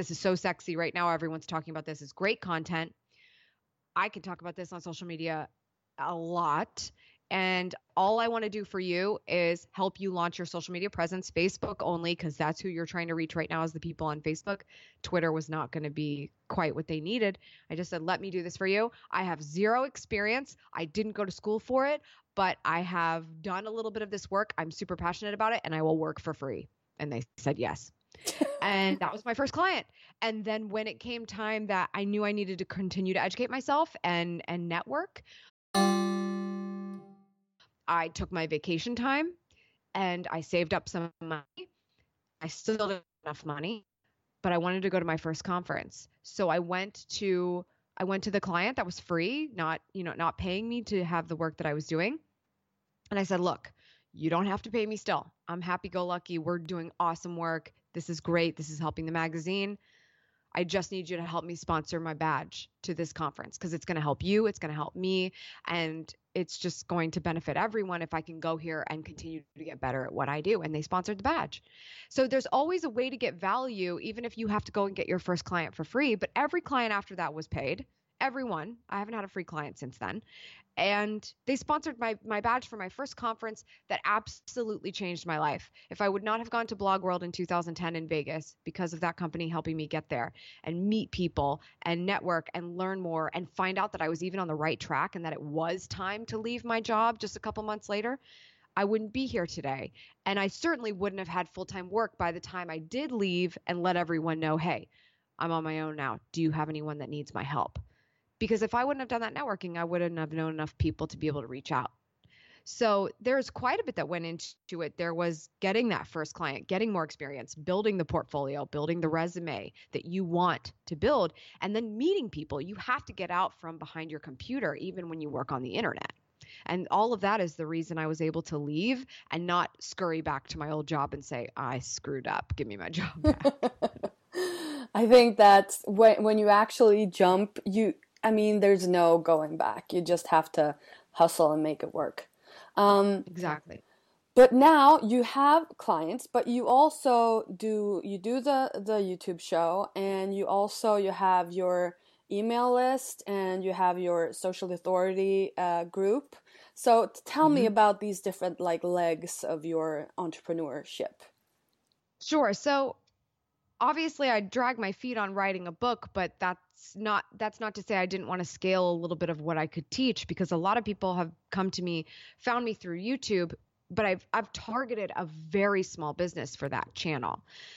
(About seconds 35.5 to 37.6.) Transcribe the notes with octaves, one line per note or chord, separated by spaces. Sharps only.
G3 F4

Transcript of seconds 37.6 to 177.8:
I took my vacation time and I saved up some money. I still didn't have enough money, but I wanted to go to my first conference. So I went to I went to the client that was free, not, you know, not paying me to have the work that I was doing. And I said, "Look, you don't have to pay me still. I'm happy go lucky. We're doing awesome work. This is great. This is helping the magazine. I just need you to help me sponsor my badge to this conference because it's going to help you, it's going to help me, and it's just going to benefit everyone if I can go here and continue to get better at what I do. And they sponsored the badge. So there's always a way to get value, even if you have to go and get your first client for free. But every client after that was paid everyone. I haven't had a free client since then. And they sponsored my my badge for my first conference that absolutely changed my life. If I would not have gone to Blog World in 2010 in Vegas because of that company helping me get there and meet people and network and learn more and find out that I was even on the right track and that it was time to leave my job just a couple months later, I wouldn't be here today. And I certainly wouldn't have had full-time work by the time I did leave and let everyone know, "Hey, I'm on my own now. Do you have anyone that needs my help?" Because if I wouldn't have done that networking, I wouldn't have known enough people to be able to reach out. So there's quite a bit that went into it. There was getting that first client, getting more experience, building the portfolio, building the resume that you want to build, and then meeting people. You have to get out from behind your computer, even when you work on the internet. And all of that is the reason I was able to leave and not scurry back to my old job and say, I screwed up. Give me my job back. I think that when, when you actually jump, you I mean, there's no going back. You just have to hustle and make it work. Um, exactly. But now you have clients, but you also do you do the the YouTube show, and you also you have your email list and you have your social authority uh, group. So tell mm-hmm. me about these different like legs of your entrepreneurship. Sure. So obviously I drag my feet on writing a book, but that's not that's not to say I didn't want to scale a little bit of what I could teach because a lot of people have come to me, found me through YouTube, but I've I've targeted a very small business for that channel.